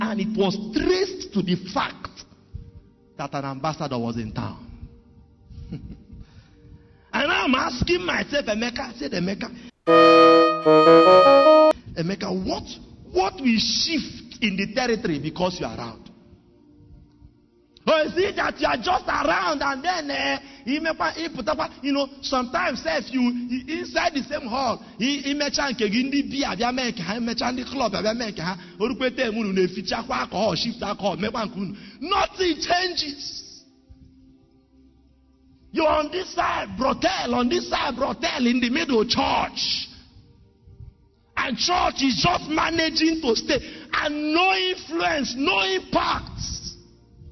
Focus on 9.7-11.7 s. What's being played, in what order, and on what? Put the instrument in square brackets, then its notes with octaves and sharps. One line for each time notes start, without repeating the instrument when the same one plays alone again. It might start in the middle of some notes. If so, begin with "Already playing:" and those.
[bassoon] E3 [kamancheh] D#5
[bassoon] D#3 [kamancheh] D#5
[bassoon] E3
F#3
C#4
D#4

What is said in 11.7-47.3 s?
Emeka, what, what will shift in the territory because you are around? Is it that you are just around and then uh, you know sometimes if you inside the same hall imecha nke gị ndị bi abịa mee nke ha imecha ndị klọb abịa mee nke ha orukwete eme unu na-efichakwa alcohol shift alcohol mekwa nke unu nothing changes. You're on this side brothel on this side brothel in the middle church. And church is just managing to stay. And no influence no impact